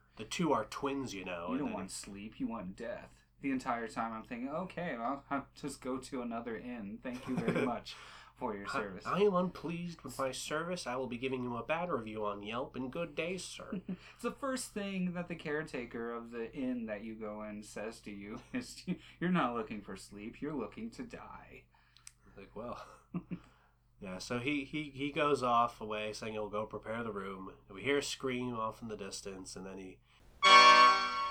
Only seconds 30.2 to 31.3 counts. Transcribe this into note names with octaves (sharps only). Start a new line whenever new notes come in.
G3 B3 D#4 C#6
C#6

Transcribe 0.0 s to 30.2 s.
the two are twins, you know. You don't then- want sleep. You want death. The entire time I'm thinking, okay, well, I'll just go to another inn. Thank you very much for your I- service. I am unpleased with my service. I will be giving you a bad review on Yelp. And good day, sir. It's the first thing that the caretaker of the inn that you go in says to you is you're not looking for sleep. You're looking to die. like, well, yeah. So he he he goes off away, saying he'll go prepare the room. We hear a scream off in the distance, and then he